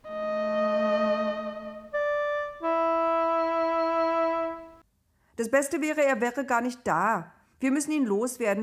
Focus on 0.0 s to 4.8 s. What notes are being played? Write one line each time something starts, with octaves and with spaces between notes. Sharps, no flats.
A3 D#5
D5
E4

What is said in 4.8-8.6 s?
Das Beste wäre, er wäre gar nicht da. Wir müssen ihn loswerden.